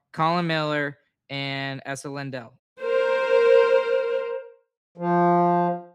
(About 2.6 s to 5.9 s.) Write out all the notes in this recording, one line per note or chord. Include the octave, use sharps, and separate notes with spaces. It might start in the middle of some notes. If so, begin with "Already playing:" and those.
A#4 C5
F3